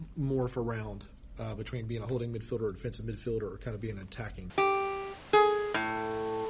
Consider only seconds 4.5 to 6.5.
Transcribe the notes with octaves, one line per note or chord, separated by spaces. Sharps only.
G4
G#4
A2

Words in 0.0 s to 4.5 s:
morph around uh, between being a holding midfielder or defensive midfielder or kind of being an attacking